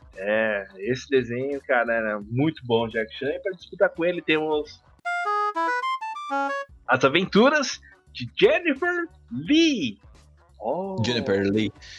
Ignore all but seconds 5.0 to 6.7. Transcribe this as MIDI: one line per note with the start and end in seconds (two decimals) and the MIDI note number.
5.05 5.24 77
5.25 5.49 68
5.56 5.67 64
5.67 5.80 71
5.83 5.94 84
6.02 6.12 81
6.15 6.30 86
6.30 6.47 61
6.49 6.62 73